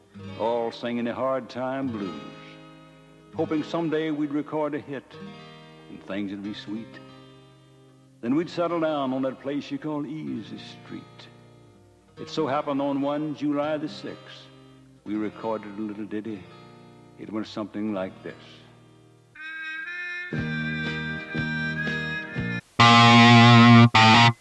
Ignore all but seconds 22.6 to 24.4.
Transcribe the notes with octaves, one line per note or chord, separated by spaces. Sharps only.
A#2
A2
A#2